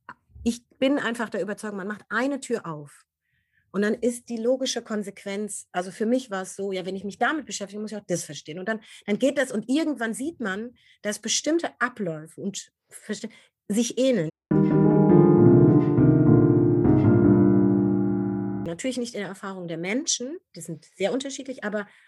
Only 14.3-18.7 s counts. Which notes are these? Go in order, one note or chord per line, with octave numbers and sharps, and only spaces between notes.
D#3 G3
D#3 G3
G#3
D#3 G3
D3 F3
A#2
C3
D3
D#3
D3 F3
C3 D#3
A#2 D3
G#2 C3
G2 A#2
G2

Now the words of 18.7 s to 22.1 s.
Natürlich nicht in der Erfahrung der Menschen, die sind sehr unterschiedlich, aber